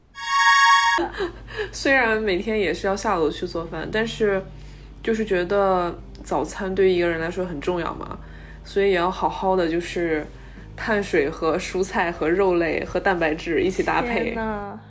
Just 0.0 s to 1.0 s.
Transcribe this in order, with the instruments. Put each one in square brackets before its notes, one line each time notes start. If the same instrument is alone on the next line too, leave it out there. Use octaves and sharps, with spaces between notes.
[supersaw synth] A#5 C#6 G#6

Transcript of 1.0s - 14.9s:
虽然每天也是要下楼去做饭，但是就是觉得早餐对于一个人来说很重要嘛，所以也要好好的就是碳水和蔬菜和肉类和蛋白质一起搭配。